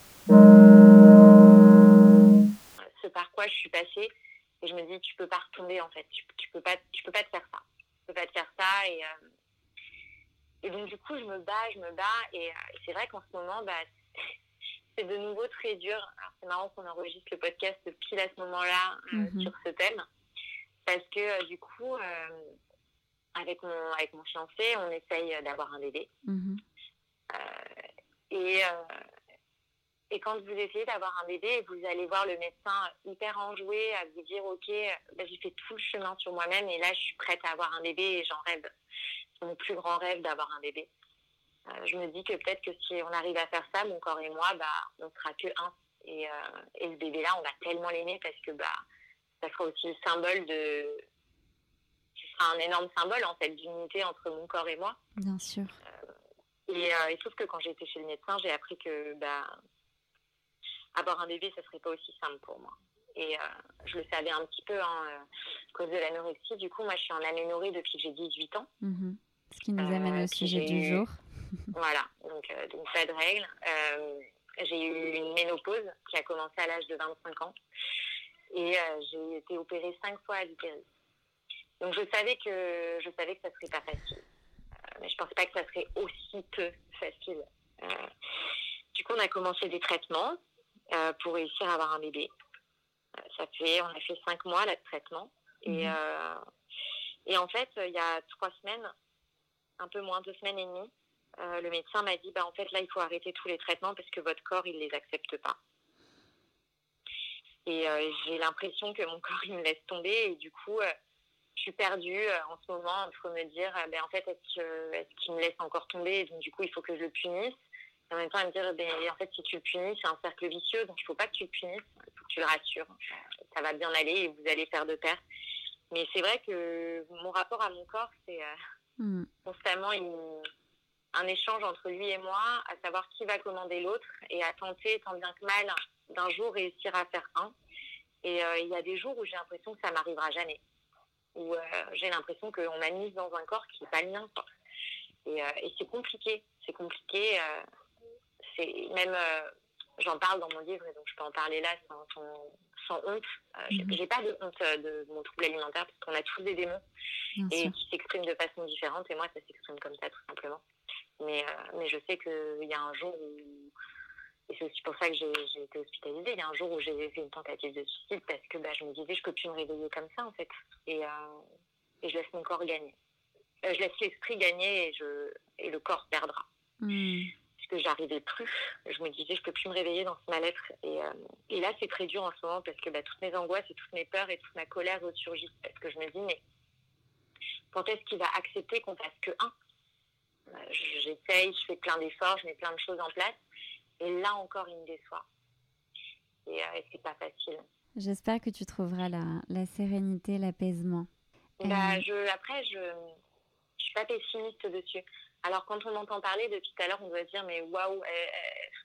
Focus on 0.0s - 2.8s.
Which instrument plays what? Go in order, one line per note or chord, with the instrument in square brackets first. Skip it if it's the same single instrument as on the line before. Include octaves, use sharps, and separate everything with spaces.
[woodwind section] D#3 F#3 G#3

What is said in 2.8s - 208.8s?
ce par quoi je suis passée, et je me dis, tu peux pas retomber en fait, tu, tu peux pas, tu peux pas te faire ça, tu peux pas te faire ça, et et donc du coup, je me bats, je me bats, et, c'est vrai qu'en ce moment, bah, c'est de nouveau très dur. c'est marrant qu'on enregistre le podcast pile à ce moment-là mhm. sur ce thème, parce que du coup avec mon, avec mon fiancé, on essaye d'avoir un bébé. Mhm. Euh, et, euh, et quand vous essayez d'avoir un bébé, vous allez voir le médecin hyper enjoué à vous dire, OK, bah, j'ai fait tout le chemin sur moi-même et là, je suis prête à avoir un bébé et j'en rêve. C'est mon plus grand rêve d'avoir un bébé. Euh, je me dis que peut-être que si on arrive à faire ça, mon corps et moi, bah, on sera que un. Et, et ce bébé-là, on va tellement l'aimer parce que bah, ça sera aussi le symbole de, un énorme symbole en fait d'unité entre mon corps et moi. Bien sûr. Euh, et euh, il trouve que quand j'étais chez le médecin, j'ai appris que bah, avoir un bébé, ça serait pas aussi simple pour moi. Et euh, je le savais un petit peu hein, à cause de l'anorexie. Du coup, moi, je suis en aménorrhée depuis que j'ai 18 ans. Mhm. Ce qui nous amène au sujet du jour. voilà, donc, donc pas de règles. j'ai eu une ménopause qui a commencé à l'âge de 25 ans. Et j'ai été opérée cinq fois à l'utérus. Donc je savais que je savais que ça serait pas facile, euh, mais je pensais pas que ça serait aussi peu facile. Euh, du coup, on a commencé des traitements euh, pour réussir à avoir un bébé. ça fait, on a fait cinq mois là de traitement et mhm. et en fait, il y a trois semaines, un peu moins deux semaines et demie, le médecin m'a dit bah en fait là il faut arrêter tous les traitements parce que votre corps il les accepte pas. Et j'ai l'impression que mon corps il me laisse tomber et du coup je suis perdue euh, en ce moment entre me dire, euh, ben, en fait, est-ce qu'il me laisse encore tomber donc, du coup, il faut que je le punisse? Et en même temps, me dire, ben, en fait, si tu le punis, c'est un cercle vicieux, donc il ne faut pas que tu le punisses, il faut que tu le rassures. Ça va bien aller et vous allez faire de pair. Mais c'est vrai que mon rapport à mon corps, c'est euh, mm. constamment un échange entre lui et moi, à savoir qui va commander l'autre et à tenter, tant bien que mal, d'un jour réussir à faire un. Et il y a des jours où j'ai l'impression que ça m'arrivera jamais où euh, j'ai l'impression qu'on m'a mise dans un corps qui n'est pas le mien. Et, euh, et c'est compliqué. C'est compliqué. Euh, c'est même, j'en parle dans mon livre, et donc je peux en parler là sans, sans, honte. Mhm. J'ai pas de honte de mon trouble alimentaire parce qu'on a tous des démons et qui s'expriment de façon différente. Et moi, ça s'exprime comme ça, tout simplement. Mais, mais je sais qu'il y a un jour où et c'est aussi pour ça que j'ai été hospitalisée. Il y a un jour où j'ai fait une tentative de suicide parce que bah, je me disais, je peux plus me réveiller comme ça, en fait. Et, euh, et je laisse mon corps gagner. Euh, je laisse l'esprit gagner et, je, et le corps perdra. Hmm. Parce que j'arrivais plus. Je me disais, je peux plus me réveiller dans ce mal-être. Et, euh, et là, c'est très dur en ce moment parce que bah, toutes mes angoisses et toutes mes peurs et toute ma colère ressurgissent. Parce que je me dis, mais quand est-ce qu'il va accepter qu'on fasse que un? J'essaye, je fais plein d'efforts, je mets plein de choses en place. Et là encore, il me déçoit. Et, euh, c'est pas facile. J'espère que tu trouveras la, la sérénité, l'apaisement. Bah, euh, je, après, je ne suis pas pessimiste dessus. Alors, quand on entend parler depuis tout à l'heure, on doit dire, mais waouh,